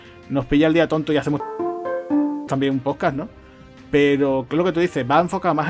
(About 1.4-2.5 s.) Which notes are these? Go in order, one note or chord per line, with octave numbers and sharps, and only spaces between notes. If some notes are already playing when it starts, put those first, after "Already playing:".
Already playing: A4
F4
C5
D4